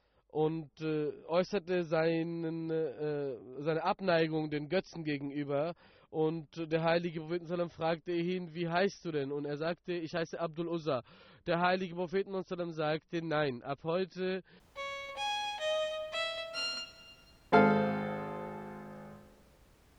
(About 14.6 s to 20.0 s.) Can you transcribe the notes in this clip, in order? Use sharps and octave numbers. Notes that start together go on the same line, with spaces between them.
C#5
G#5
D#5
E5
F6
G#1 G#3 C4 A4 F5